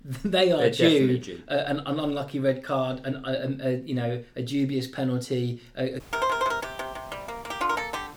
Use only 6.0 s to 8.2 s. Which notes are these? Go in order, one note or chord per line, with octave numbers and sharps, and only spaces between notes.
C3 A#4
C5
C3 A#4
C5
C3 A#4
C3 G4
C3
C3
G3
A#3
A#3
G4
D3 F4
A#4
A#3 A4
D3 G4